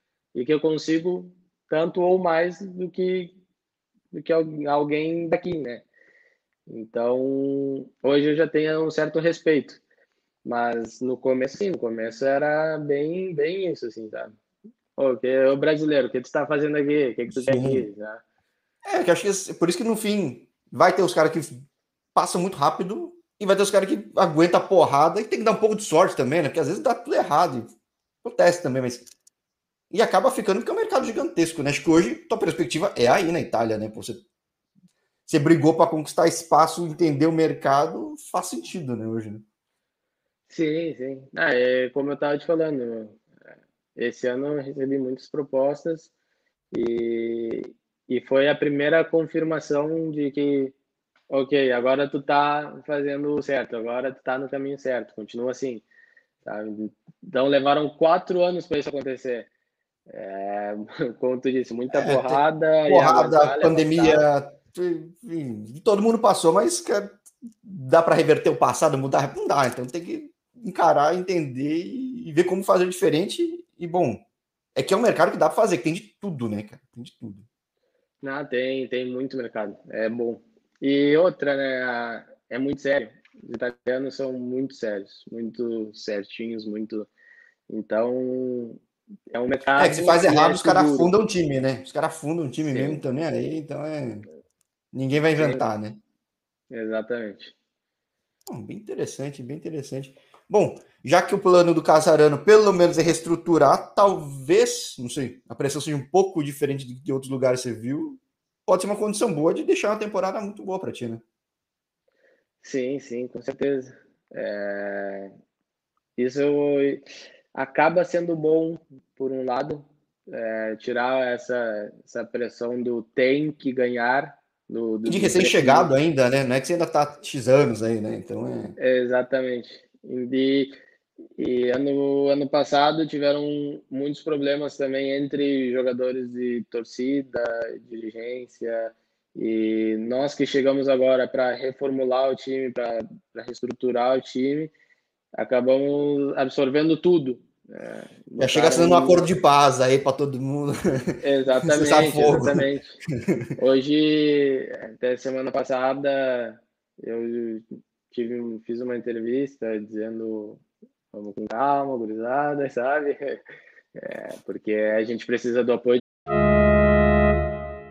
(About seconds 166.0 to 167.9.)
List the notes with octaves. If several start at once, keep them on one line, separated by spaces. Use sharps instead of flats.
D2 G#3 F4 D#5 E5